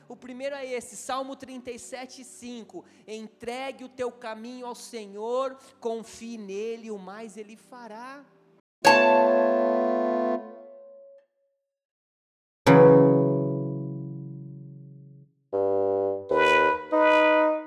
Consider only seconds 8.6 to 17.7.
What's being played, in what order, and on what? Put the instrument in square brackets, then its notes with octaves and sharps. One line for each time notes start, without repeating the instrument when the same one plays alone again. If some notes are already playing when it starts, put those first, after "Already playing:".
[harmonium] A3 B3 F4 [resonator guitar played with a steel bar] C#5 A5
[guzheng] C#3 E3 F#3
[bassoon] G2
[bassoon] D#2 [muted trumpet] B4
[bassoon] D#4 [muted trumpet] B4